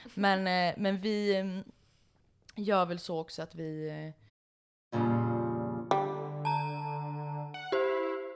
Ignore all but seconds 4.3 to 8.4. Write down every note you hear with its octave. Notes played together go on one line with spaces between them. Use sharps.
F2 A#2 C#3 F3 G3
D3 G3
A5 A#5
F#5
E4 G4 C5